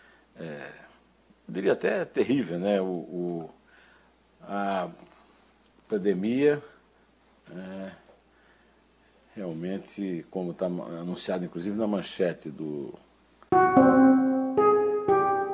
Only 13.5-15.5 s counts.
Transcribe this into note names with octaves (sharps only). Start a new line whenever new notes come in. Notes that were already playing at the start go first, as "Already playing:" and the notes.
F#4
C4
G#4
G4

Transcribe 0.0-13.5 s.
é, diria até terrível, né? O, o a pandemia é, realmente, como está anunciado inclusive na manchete do